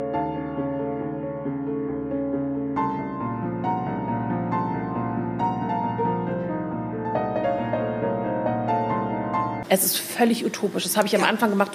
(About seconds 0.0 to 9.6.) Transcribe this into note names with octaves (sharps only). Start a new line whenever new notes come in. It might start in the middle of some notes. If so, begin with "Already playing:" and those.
Already playing: D#2 C#3 A3 C#4 C#5 F5
D#2 F5 A5
C#4
C#3
A3
D#2
C#4
C#3
A3
D#2
C#4
C#3
A3
C2 A5 C6
C2
A#2
F3
C2 F#5 A#5
C2
A#2
F3
C2 A5 C6
C2
A#2
F3
C2 F#5 A#5
C2
F5 A5
A#2
A#4
F3
C2 C5
D#4
A#2
A3
A5
C2 D#5 F#5
D#4 D#5
C#5 F5
A#2
C5 D#5
A3
C2 A#4 C#5
D#4 C5
A#2 D#5 F#5
A3 F5 A5
C2 A5 C6
D#4
A#2 A5 C6